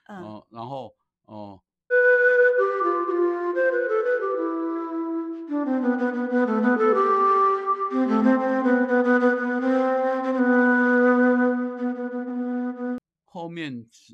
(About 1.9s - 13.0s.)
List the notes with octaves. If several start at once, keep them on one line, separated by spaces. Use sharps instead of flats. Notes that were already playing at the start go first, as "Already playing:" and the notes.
Already playing: B4
G4
F4
G4
F4
C5
B4
A4
B4
G4
E4
D4
C4
B3
B3
B3
B3
A3
B3
A4
G4
C4
A3
C4
C4
B3
B3
B3
B3
B3
C4
C4
C4
B3
B3
B3
B3
C4
B3
B3